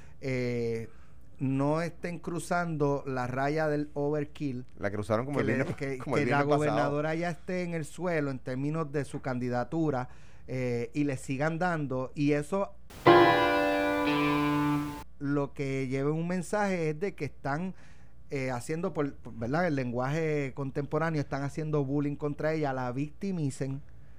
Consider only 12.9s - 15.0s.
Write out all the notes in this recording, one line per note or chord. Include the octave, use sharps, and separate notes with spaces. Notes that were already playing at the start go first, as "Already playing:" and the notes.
A#1 D4 F4 B4 G5 G#5 C6
D3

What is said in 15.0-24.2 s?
lo que lleva un mensaje es de que están eh, haciendo por, por- verdad el lenguaje contemporáneo están haciendo bullying contra ella la victimicen